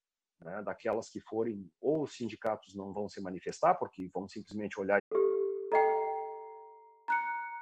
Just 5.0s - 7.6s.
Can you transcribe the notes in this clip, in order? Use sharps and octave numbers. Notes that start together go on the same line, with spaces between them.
G4 A4
A4 D#5 G5 A#5 C7
A#5 F#6 C#7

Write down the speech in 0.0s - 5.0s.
né, daquelas que forem, ou os sindicatos não vão se manifestar, porque vão simplesmente olhar